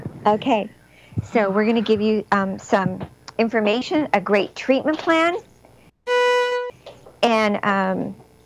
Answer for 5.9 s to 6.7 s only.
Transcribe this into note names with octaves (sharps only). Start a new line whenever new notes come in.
B4